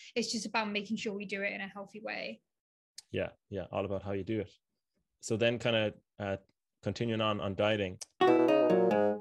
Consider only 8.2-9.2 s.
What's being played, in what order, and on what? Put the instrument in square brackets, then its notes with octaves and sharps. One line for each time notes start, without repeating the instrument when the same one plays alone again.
[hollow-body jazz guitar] F#4
[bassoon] B2 [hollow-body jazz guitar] E4
[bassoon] B2
[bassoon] C#3 [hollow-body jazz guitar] D#4
[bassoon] B2
[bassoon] A#2 [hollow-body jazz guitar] F#3
[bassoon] G#2 [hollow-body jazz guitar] G#3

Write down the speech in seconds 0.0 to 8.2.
It's just about making sure we do it in a healthy way. Yeah yeah all about how you do it. So then kind of uh, continuing on on dieting